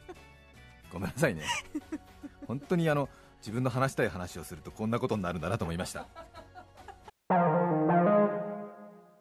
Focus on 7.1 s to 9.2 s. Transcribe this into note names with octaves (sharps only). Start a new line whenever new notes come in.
F#3
F3
D#3
F3
D#3
F3
G#3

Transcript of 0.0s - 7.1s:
ごめんなさいね。本当にあの自分の話したい話をするとこんなことになるんだなと思いました。